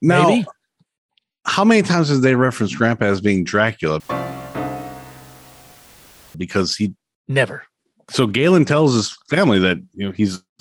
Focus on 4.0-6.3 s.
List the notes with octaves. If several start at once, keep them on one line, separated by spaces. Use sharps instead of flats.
C2 F3 D5 C#6
C2 D3 D#4